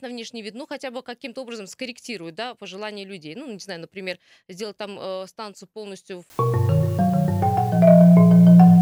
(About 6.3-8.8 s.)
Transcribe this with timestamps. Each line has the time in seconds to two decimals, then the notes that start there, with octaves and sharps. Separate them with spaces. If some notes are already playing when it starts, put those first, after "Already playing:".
6.39 B2
6.54 G2
6.69 D#3
6.83 G2
6.99 F#3
7.13 D#3
7.28 G2
7.42 A#2 G5
7.57 A#2 F#5
7.72 F3
7.82 E5
7.87 F3 D#5
8.01 F3
8.17 A#2
8.31 F3
8.47 F3
8.60 A2 F#5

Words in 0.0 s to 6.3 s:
на внешний вид, ну, хотя бы каким-то образом скорректируют, да, пожелания людей. Ну, не знаю, например, сделать там э, станцию полностью